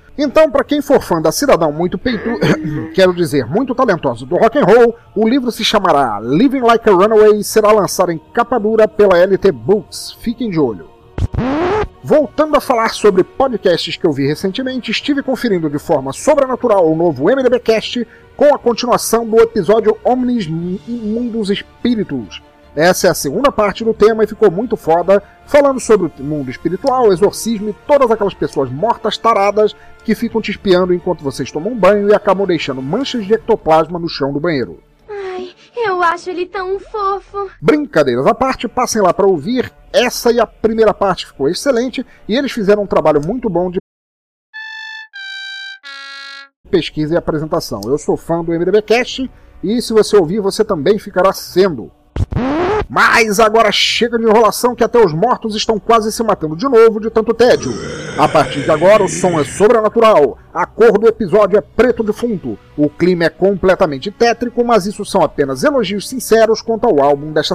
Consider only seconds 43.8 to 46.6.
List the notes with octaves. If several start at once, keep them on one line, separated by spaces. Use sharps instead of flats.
A5
G5
C#4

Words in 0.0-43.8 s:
Então, para quem for fã da cidadão muito peitu, quero dizer, muito talentosa do rock and roll, o livro se chamará Living Like a Runaway e será lançado em capa dura pela LT Books. Fiquem de olho. Voltando a falar sobre podcasts que eu vi recentemente, estive conferindo de forma sobrenatural o novo MDBcast com a continuação do episódio Omnis Mundus Spiritus. Essa é a segunda parte do tema e ficou muito foda, falando sobre o mundo espiritual, exorcismo e todas aquelas pessoas mortas taradas que ficam te espiando enquanto vocês tomam banho e acabam deixando manchas de ectoplasma no chão do banheiro. Ai, eu acho ele tão fofo. Brincadeiras à parte, passem lá para ouvir. Essa e a primeira parte ficou excelente e eles fizeram um trabalho muito bom de